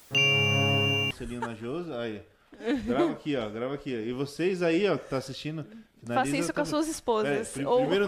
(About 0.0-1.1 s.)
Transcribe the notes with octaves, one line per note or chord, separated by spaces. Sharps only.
G#2 C#3 D7 F7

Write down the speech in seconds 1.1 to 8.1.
selinho na Josi. Aí. Grava aqui, ó. Grava aqui. ó. E vocês aí, ó, que tá assistindo. Faça isso com as também. suas esposas. É, ou primeiro